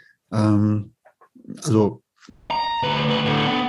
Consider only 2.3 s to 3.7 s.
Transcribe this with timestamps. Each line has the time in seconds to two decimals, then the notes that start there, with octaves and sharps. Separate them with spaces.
2.51 A#5
2.83 D2 B4
3.08 D2 B4
3.25 A2 D3
3.47 B3